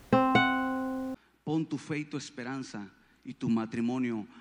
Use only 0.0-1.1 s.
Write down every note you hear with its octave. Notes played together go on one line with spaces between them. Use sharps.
C4
F#5